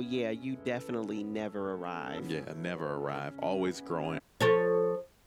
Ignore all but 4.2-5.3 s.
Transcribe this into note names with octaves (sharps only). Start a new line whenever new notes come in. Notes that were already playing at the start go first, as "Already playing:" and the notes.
F3 A4 C#5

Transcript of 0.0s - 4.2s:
yeah, you definitely never arrive. Yeah, never arrive. Always growing,